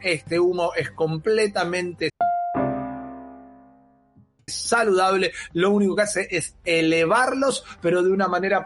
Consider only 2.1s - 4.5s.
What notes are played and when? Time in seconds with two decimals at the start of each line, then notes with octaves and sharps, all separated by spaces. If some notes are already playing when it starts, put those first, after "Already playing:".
2.21 F5
2.54 C#2 C3 D4